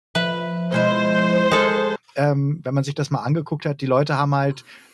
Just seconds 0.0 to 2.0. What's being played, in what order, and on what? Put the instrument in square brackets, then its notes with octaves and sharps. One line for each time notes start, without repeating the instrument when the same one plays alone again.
[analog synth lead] F3 [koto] B4 [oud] E5
[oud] B2 G#3 E4 [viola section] C5
[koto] G#3 A4 [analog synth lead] A#4